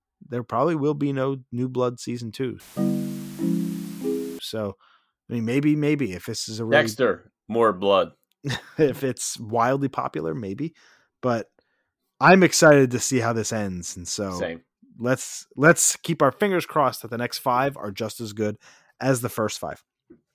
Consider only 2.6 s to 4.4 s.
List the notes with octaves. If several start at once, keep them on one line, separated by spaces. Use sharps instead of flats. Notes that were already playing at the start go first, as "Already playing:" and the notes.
D3 G3 B3 E4
F3 G#3 C#4 E4
C4 E4 G#4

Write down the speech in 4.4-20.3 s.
So I mean, maybe maybe if this is a really Dexter, more blood. if it's wildly popular, maybe. But I'm excited to see how this ends, and so Same. let's let's keep our fingers crossed that the next five are just as good as the first five.